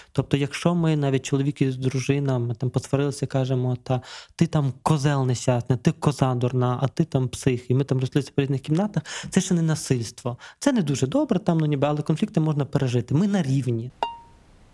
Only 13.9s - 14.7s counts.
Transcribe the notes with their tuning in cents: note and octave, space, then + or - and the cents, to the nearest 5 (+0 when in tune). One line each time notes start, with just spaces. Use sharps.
A#5 +0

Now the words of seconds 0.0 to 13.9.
Тобто, якщо ми навіть чоловік із дружина, ми там посварилися, кажемо, та ти там козел нещасний, ти коза дурна, а ти там псих, і ми там рослися в різних кімнатах, це ще не насильство. Це не дуже добре, там ну ніби, але конфлікти можна пережити. Ми на рівні.